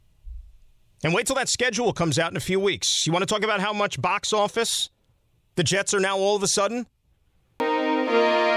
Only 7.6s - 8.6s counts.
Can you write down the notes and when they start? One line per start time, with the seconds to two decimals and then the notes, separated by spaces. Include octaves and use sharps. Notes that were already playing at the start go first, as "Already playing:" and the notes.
Already playing: C4 D#4 A#4
8.07 A#3 F4 A#4 D#5